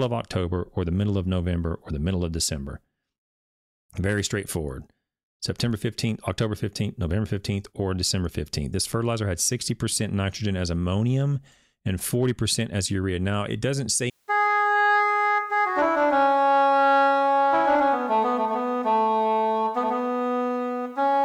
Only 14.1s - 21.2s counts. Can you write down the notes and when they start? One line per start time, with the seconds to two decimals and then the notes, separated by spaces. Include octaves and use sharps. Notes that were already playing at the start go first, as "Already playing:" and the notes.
14.29 G#4
15.51 G#4
15.66 F#4
15.76 D4
15.81 E4
15.96 D4
16.11 C#4
17.52 E4
17.66 D4
17.80 C#4
17.93 B3
18.09 A3
18.23 B3
18.38 A3
18.49 A3
18.54 B3
18.84 A3
19.76 B3
19.82 A3
19.90 B3
20.97 C#4